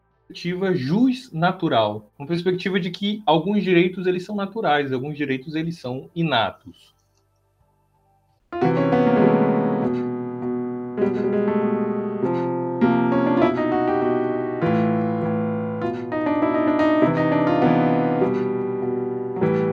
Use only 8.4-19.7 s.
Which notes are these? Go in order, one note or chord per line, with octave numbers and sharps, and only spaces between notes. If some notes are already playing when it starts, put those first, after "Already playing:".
F4
C3 E3 F#4
C#4
B3
A#3
G#3
C3 E3 A3
B2
B2
G#3
B2 G3
G#3
G3
G#3
A3
B2
C3 F3
C3 F3 A#3
C#4
D4
F4
B2 E4
D#4
F#4
G4
B2 F#4
A2 E3 F4
A2 E3
B2 F4
D#4
D4
B2 E4
D#4
D4
D#4
C3 E4
E3
D#4
D4
F4
C3 E3 B3
B2 G3
B2
F#3
A2 E3 G3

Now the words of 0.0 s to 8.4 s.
perspectiva jus natural, uma perspectiva de que alguns direitos eles são naturais, alguns direitos eles são inatos.